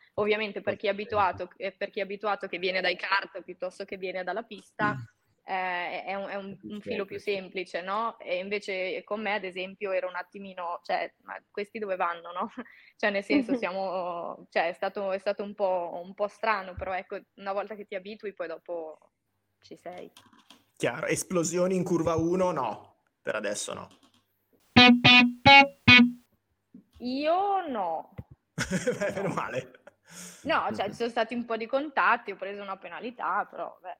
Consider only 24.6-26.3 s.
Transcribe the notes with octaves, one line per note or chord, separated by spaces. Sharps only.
B3
B3
C#4
B3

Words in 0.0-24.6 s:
Ovviamente per chi è abituato, eh, per chi è abituato che viene dai kart piuttosto che viene dalla pista, eh, è un, è un- un filo più semplice, no? E invece con me, ad esempio, era un attimino, cioè, ma questi dove vanno, no? Cioè, nel senso, siamo, cioè, è stato, è stato un po', un po' strano, però ecco, una volta che ti abitui, poi dopo ci sei. Chiaro, esplosioni in curva 1 no, per adesso no.